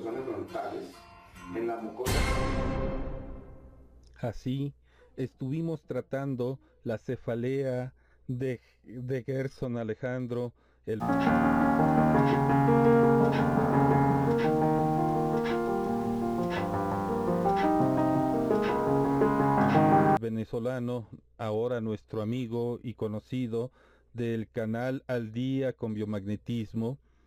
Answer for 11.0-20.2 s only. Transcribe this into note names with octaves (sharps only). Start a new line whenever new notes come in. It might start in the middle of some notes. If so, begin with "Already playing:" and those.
Already playing: A#1
C#4
D#2
C#4
C#4
D#3
D#2
C#3
C#3
C#3
A#3
A#3
C#3
F1
D#2
F1
C#3
C#3
F1
A#3
D#3
D#3
D#3
F4
A#3
A#3
F4
G3
A#2
A#2
F4
F3
G2
G2
G2
A#3
F3
G3
D#4
C3
D#4
C3
A#3
G#3
C#2
C#3
C#3
G#3
C#3
G#1
D#3
G3